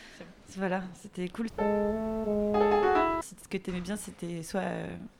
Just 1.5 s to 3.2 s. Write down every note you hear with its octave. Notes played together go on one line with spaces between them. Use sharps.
G#3 A4
A3
G#3
G#4
A4
G#4
F#4
E4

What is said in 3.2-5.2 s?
Ce que t'aimais bien, c'était soit euh,